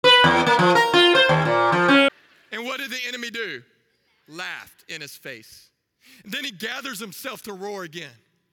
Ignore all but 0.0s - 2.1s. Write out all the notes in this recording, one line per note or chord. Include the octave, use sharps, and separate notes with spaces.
B4
E2
A#3
F3
A#4
F4
C5
D#2
A#2
F3
C#4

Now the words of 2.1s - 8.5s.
And what did the enemy do? Laughed in his face. And then he gathers himself to roar again.